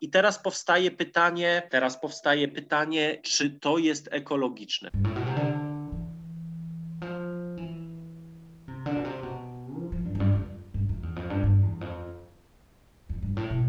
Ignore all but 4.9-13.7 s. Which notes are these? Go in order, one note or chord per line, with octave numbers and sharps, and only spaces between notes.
G2
A2
B2
C3
D3
E3
F3
E3
C3
D3
B2
C3
B2
F3
F3
G2
F2
G2
F2
G2
F2
E2
F2
G2
G2
E2
F2
F2
G2
A2
B2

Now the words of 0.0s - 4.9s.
I teraz powstaje pytanie, teraz powstaje pytanie, czy to jest ekologiczne.